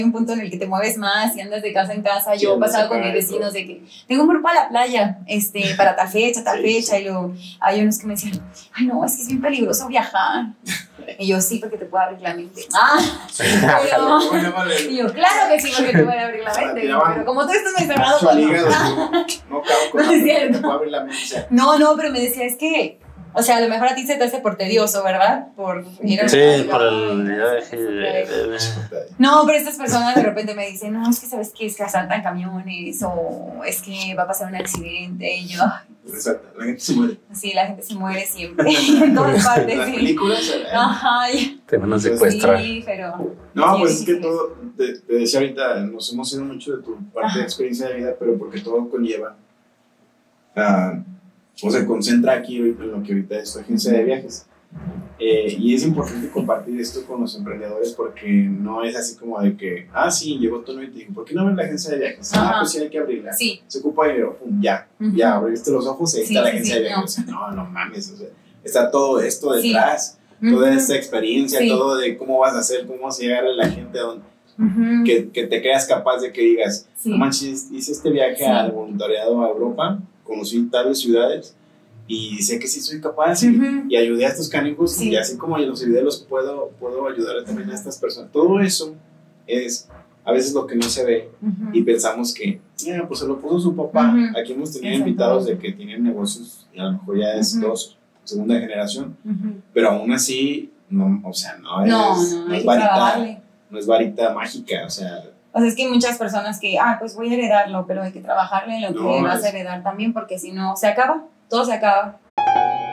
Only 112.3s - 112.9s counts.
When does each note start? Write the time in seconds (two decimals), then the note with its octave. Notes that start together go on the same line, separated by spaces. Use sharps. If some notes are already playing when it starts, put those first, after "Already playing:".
112.38 G#5
112.47 G5
112.56 F#5 G#5